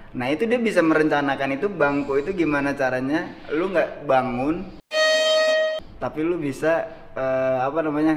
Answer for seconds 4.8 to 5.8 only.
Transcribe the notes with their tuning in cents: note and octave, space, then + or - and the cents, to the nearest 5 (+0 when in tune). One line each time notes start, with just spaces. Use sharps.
D#5 +15